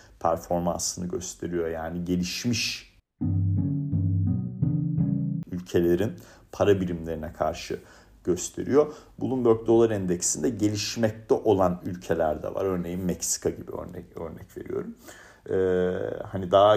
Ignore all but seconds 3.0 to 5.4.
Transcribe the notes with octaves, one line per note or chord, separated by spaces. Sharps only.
G2 E3 B3 D4
D3 F#3 A3 C#4
G2 E3 A3 C#4
B2 F#3 B3
C#3 E3 B3 D4
C#3 E3 G3 C#4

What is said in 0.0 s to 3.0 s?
performansını gösteriyor. Yani gelişmiş